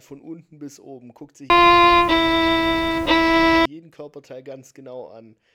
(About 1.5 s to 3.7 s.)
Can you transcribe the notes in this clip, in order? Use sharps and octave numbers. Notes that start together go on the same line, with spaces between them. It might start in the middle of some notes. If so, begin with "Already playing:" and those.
Already playing: F4
E4
E4